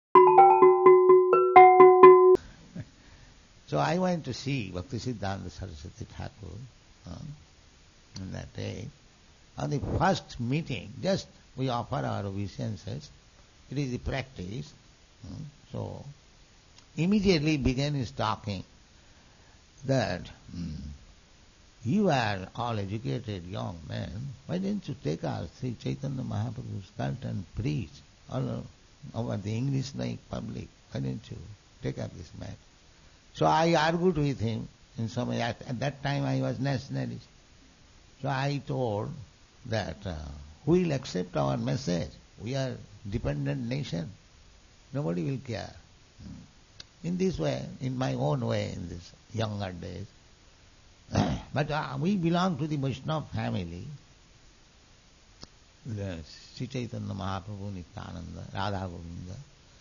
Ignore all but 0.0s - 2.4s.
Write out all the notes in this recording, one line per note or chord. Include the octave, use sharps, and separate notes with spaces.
F#4 B5
A5
B4 G5
A5
F#4
F#4
F#4
B4
F#4 F#5
F#4
F#4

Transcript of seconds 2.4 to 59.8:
so I went to see Bhakti Siddhanta Saraswati Thakur on that day. On the first meeting, just we offer our obeisances. It is the practice. Uh, so immediately began his talking that um, you are all educated young men, why didn't you take us Sri Chaitanya Mahaprabhu's cult and preach all over the English like public? Why didn't you take up this matter? So I argued with him in some way. At, at that time I was nationalist. So I told that uh, who will accept our message? We are dependent nation. Nobody will care. In this way, in my own way, in this younger days. but uh, we belong to the Vaishnava family. The Sri Chaitanya Mahaprabhu, Nityananda, Radha Govinda.